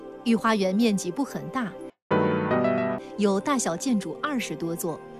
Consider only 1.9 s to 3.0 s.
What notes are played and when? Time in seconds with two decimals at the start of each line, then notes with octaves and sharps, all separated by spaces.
2.11 G2 D#3 F#3 A3 B4
2.51 B2 G3 B3 D#5
2.64 E5
2.78 E5